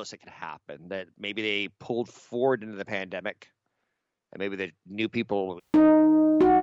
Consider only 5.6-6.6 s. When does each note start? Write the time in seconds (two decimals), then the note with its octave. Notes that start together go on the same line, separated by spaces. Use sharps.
5.74 D#4
6.41 F#4